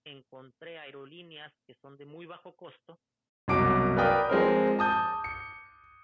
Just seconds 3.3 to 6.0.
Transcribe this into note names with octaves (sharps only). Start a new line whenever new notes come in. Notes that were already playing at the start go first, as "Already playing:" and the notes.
C2 F#2 B2 D6 D7
A#4 B4 D5 F5 G5 D#6
F3 G#3 C4 A#4
A5 D#6 G6
C#7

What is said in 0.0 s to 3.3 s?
encontré aerolíneas que son de muy bajo costo,